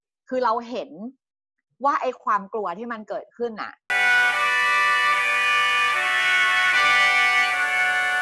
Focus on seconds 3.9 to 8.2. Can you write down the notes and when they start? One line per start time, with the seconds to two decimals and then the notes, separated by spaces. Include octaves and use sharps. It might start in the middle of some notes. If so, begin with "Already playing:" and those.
Already playing: G3 C#4 G4 B4 F#5
4.32 F#4 B4 D5
5.11 B3 D4 G4 D5
5.91 A3 D4 F#4
6.72 D4 G4 B4 D5 F#5
7.51 D4 A4 C#5 F#5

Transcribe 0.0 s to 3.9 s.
คือเราเห็นว่าไอ้ความกลัวที่มันเกิดขึ้นอะ